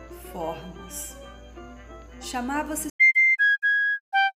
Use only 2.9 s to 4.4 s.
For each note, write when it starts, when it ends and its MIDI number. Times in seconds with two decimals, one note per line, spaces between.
3.00 3.10 96
3.16 3.34 96
3.39 3.55 92
3.63 3.94 92
4.13 4.27 79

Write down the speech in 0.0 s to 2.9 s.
formas. Chamava-se